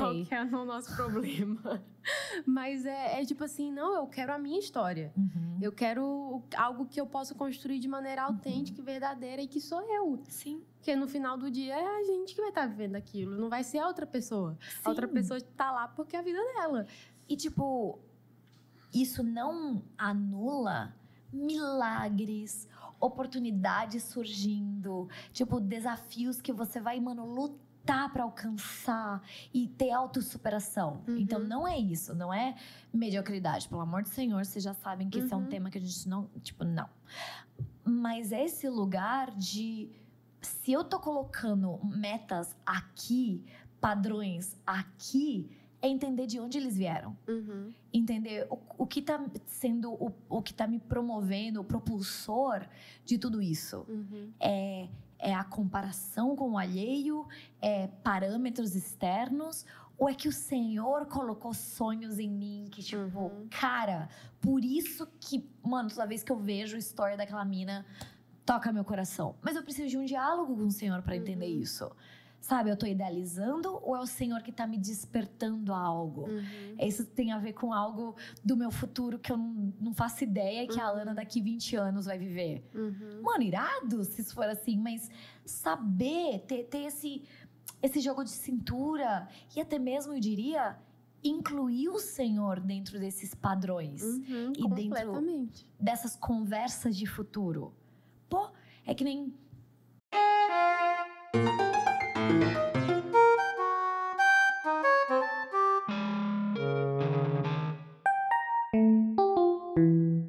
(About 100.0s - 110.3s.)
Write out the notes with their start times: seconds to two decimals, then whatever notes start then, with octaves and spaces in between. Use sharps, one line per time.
100.13 G#4
100.52 F4
101.34 A#2
101.46 A#5
101.59 G4
101.73 G#5
101.86 G5
102.00 C7
102.15 A2
102.29 E3
102.41 A#1
102.55 D#5
102.74 C3
102.88 F4
103.14 A#4
103.38 G5
103.58 F#4
104.19 G5
104.65 D#4
104.83 C#5
105.10 C4
105.21 A5
105.53 G4
105.88 G#3 D5
106.55 C#3 A#4
107.01 D3 D#3
107.44 D#3 A5
108.06 G5
108.31 A#5
108.74 A3
109.18 G4
109.37 F4
109.77 E3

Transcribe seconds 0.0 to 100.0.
Qual que é o nosso problema? Mas é, é, tipo assim, não, eu quero a minha história. Uhum. Eu quero algo que eu possa construir de maneira autêntica e verdadeira e que sou eu. Sim. Porque no final do dia é a gente que vai estar vivendo aquilo, não vai ser a outra pessoa. Sim. A outra pessoa está lá porque é a vida dela. E tipo, isso não anula milagres, oportunidades surgindo, tipo desafios que você vai, mano, lutar para alcançar e ter autossuperação. Uhum. Então não é isso, não é mediocridade. Pelo amor do Senhor, vocês já sabem que uhum. esse é um uhum. tema que a gente não, tipo, não. Mas é esse lugar de se eu tô colocando metas aqui, padrões aqui, é entender de onde eles vieram. Uhum. Entender o, o que está sendo, o, o que está me promovendo, o propulsor de tudo isso. Uhum. É, é a comparação com o alheio, é parâmetros externos, ou é que o Senhor colocou sonhos em mim que, tipo, uhum. cara, por isso que, mano, toda vez que eu vejo a história daquela mina, toca meu coração. Mas eu preciso de um diálogo com o Senhor para entender uhum. isso. Sabe, eu estou idealizando ou é o Senhor que está me despertando a algo? Uhum. Isso tem a ver com algo do meu futuro que eu não, não faço ideia que uhum. a Alana daqui 20 anos vai viver. Uhum. Mano, irado se isso for assim, mas saber, ter, ter esse, esse jogo de cintura e até mesmo, eu diria, incluir o Senhor dentro desses padrões uhum, e dentro dessas conversas de futuro. Pô, é que nem